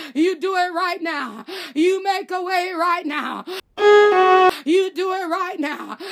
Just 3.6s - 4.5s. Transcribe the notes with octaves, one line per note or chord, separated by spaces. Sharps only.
G#4
F#4